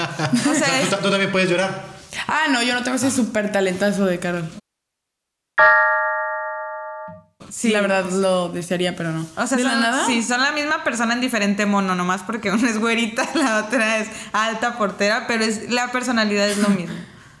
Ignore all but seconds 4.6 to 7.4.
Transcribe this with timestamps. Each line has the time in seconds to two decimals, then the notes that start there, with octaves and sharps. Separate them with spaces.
5.58 D#5 A5 D6 F6 G#6 A#6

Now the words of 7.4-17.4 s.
Sí. La verdad lo desearía, pero no. O sea, ¿De la son, nada? sí, son la misma persona en diferente mono, nomás porque una es güerita, la otra es alta portera, pero es, la personalidad es lo mismo.